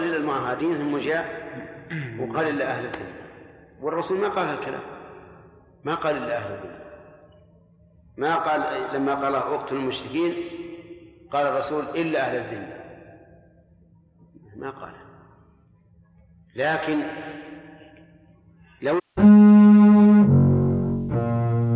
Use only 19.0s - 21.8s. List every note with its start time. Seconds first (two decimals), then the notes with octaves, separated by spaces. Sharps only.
19.17 G#3
20.27 F#1
21.10 A#2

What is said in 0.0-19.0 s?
إلا المعاهدين ثم جاء وقال إلا أهل الذمة والرسول ما قال هالكلام ما قال إلا أهل الذمة ما قال لما قال اقتلوا المشركين قال الرسول إلا أهل الذمة. ما قال. لكن لو